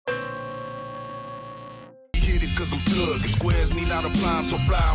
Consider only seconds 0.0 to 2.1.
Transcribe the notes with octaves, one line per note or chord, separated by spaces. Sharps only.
B1 A#2 D3 C4 B4 C#5